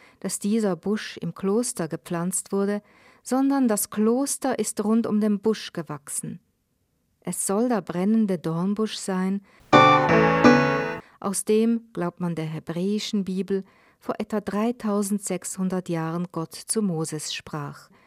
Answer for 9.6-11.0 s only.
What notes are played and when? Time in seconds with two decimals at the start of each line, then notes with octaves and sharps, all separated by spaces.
9.73 B2 D3 C4 D4 F#4 G4 F#5 D6
10.09 E2 E3 A3 C#4
10.44 D3 B3 B4 G#5 D6